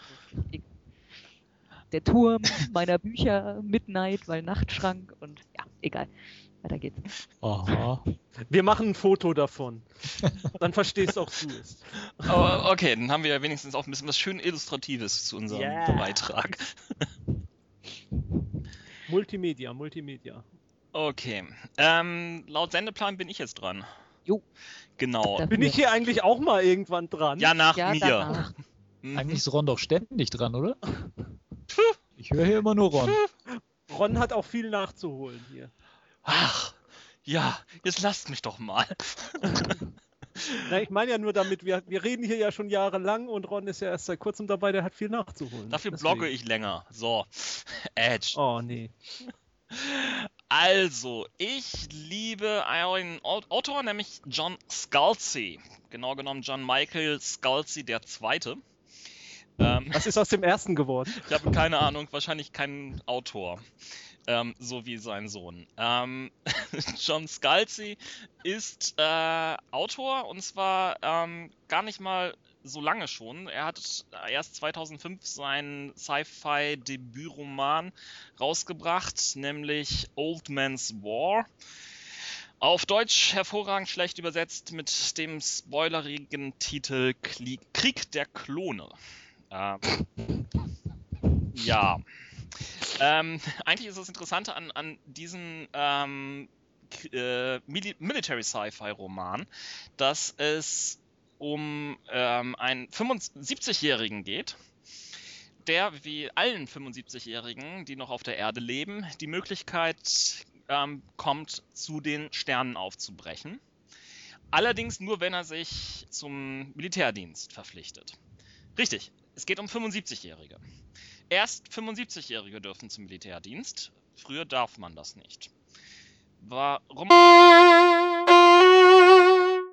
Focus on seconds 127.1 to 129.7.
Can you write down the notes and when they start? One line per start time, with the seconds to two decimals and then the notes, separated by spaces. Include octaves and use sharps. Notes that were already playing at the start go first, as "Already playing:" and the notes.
Already playing: F4
128.27 F4
128.60 F#4